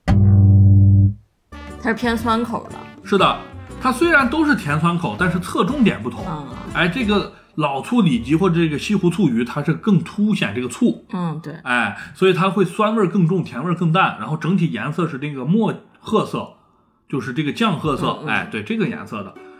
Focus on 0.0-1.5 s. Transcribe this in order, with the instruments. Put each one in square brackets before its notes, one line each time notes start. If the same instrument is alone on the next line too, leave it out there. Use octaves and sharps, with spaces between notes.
[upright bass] A#1 G2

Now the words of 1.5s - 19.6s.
它是偏酸口的。是的，它虽然都是甜酸口，但是侧重点不同。嗯哎，这个老醋里脊或者这个西湖醋鱼，它是更凸显这个醋，嗯，对，哎，所以它会酸味儿更重，甜味儿更淡，然后整体颜色是这个墨褐色，就是这个酱褐色，嗯嗯哎，对这个颜色的。